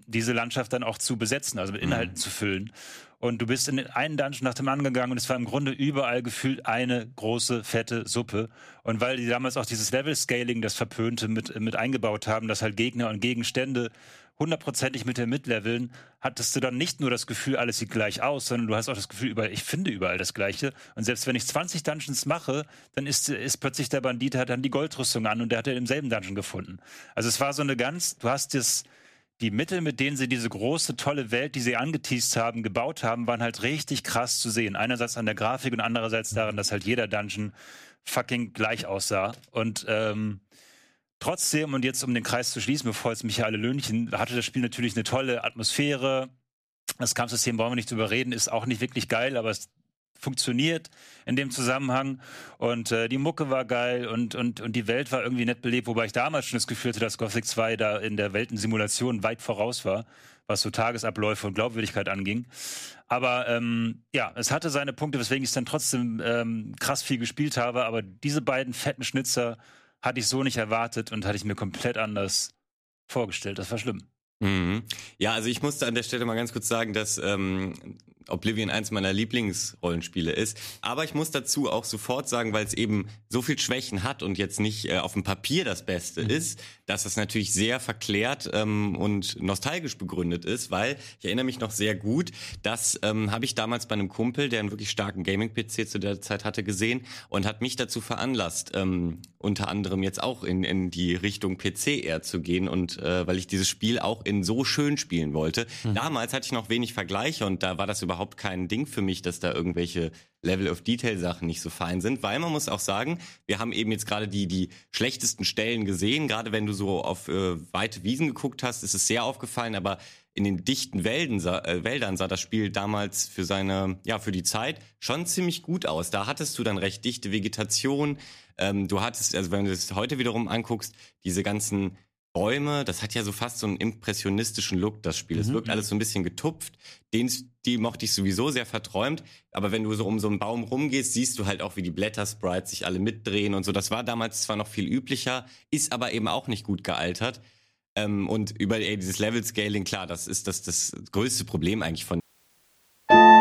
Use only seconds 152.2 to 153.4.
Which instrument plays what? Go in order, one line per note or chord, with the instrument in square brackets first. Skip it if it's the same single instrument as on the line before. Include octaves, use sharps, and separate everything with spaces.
[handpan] A3 F4 D#5 [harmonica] A5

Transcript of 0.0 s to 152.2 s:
diese Landschaft dann auch zu besetzen, also mit Inhalten zu füllen. Und du bist in einen Dungeon nach dem anderen gegangen und es war im Grunde überall gefühlt eine große, fette Suppe. Und weil die damals auch dieses Level-Scaling, das Verpönte, mit, mit eingebaut haben, dass halt Gegner und Gegenstände hundertprozentig mit dir mitleveln, hattest du dann nicht nur das Gefühl, alles sieht gleich aus, sondern du hast auch das Gefühl, überall, ich finde überall das Gleiche. Und selbst wenn ich 20 Dungeons mache, dann ist, ist plötzlich der Bandit, hat dann die Goldrüstung an und der hat ja im selben Dungeon gefunden. Also es war so eine ganz, du hast das, die Mittel, mit denen sie diese große, tolle Welt, die sie angeteased haben, gebaut haben, waren halt richtig krass zu sehen. Einerseits an der Grafik und andererseits daran, dass halt jeder Dungeon fucking gleich aussah. Und ähm, trotzdem, und jetzt um den Kreis zu schließen, bevor jetzt mich alle löhnchen, hatte das Spiel natürlich eine tolle Atmosphäre, Das Kampfsystem brauchen wir nicht drüber reden, ist auch nicht wirklich geil, aber es funktioniert in dem Zusammenhang. Und äh, die Mucke war geil und, und, und die Welt war irgendwie nett belebt, wobei ich damals schon das Gefühl hatte, dass Gothic 2 da in der Weltensimulation weit voraus war, was so Tagesabläufe und Glaubwürdigkeit anging. Aber ähm, ja, es hatte seine Punkte, weswegen ich es dann trotzdem ähm, krass viel gespielt habe, aber diese beiden fetten Schnitzer hatte ich so nicht erwartet und hatte ich mir komplett anders vorgestellt. Das war schlimm. Mhm. Ja, also ich musste an der Stelle mal ganz kurz sagen, dass ähm, Oblivion eins meiner Lieblingsrollenspiele ist. Aber ich muss dazu auch sofort sagen, weil es eben so viel Schwächen hat und jetzt nicht äh, auf dem Papier das Beste mhm. ist, dass es natürlich sehr verklärt ähm, und nostalgisch begründet ist, weil ich erinnere mich noch sehr gut, das ähm, habe ich damals bei einem Kumpel, der einen wirklich starken Gaming-PC zu der Zeit hatte, gesehen und hat mich dazu veranlasst, ähm, unter anderem jetzt auch in, in die Richtung PC eher zu gehen und äh, weil ich dieses Spiel auch in so schön spielen wollte. Mhm. Damals hatte ich noch wenig Vergleiche und da war das überhaupt kein Ding für mich, dass da irgendwelche Level of Detail Sachen nicht so fein sind, weil man muss auch sagen, wir haben eben jetzt gerade die die schlechtesten Stellen gesehen, gerade wenn du so auf äh, weite Wiesen geguckt hast, ist es sehr aufgefallen, aber in den dichten Wälden, äh, Wäldern sah das Spiel damals für seine, ja, für die Zeit schon ziemlich gut aus. Da hattest du dann recht dichte Vegetation. Ähm, du hattest, also wenn du es heute wiederum anguckst, diese ganzen Bäume, das hat ja so fast so einen impressionistischen Look, das Spiel. Es mhm. wirkt alles so ein bisschen getupft. Den, die mochte ich sowieso sehr verträumt. Aber wenn du so um so einen Baum rumgehst, siehst du halt auch, wie die Blättersprites sich alle mitdrehen und so. Das war damals zwar noch viel üblicher, ist aber eben auch nicht gut gealtert. Ähm, und über ey, dieses Level-Scaling, klar, das ist das, das größte Problem eigentlich von